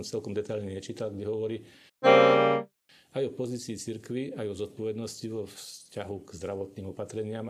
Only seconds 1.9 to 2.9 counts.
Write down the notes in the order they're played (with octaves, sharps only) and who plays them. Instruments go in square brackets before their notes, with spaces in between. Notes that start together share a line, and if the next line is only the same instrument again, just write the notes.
[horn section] C#3 G3 A#3 C4